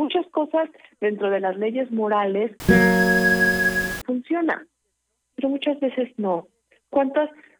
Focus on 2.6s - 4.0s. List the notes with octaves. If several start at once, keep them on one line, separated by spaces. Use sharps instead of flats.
F#3 A#3 G#6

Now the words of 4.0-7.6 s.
funciona, pero muchas veces no. ¿Cuántas